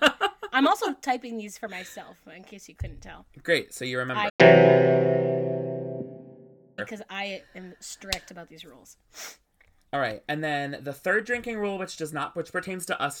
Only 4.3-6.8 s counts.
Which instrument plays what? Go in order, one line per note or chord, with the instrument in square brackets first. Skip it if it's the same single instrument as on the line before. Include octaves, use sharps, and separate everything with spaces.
[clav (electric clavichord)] C3 E3 F#3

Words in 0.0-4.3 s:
I'm also typing these for myself, in case you couldn't tell. Great, so you remember.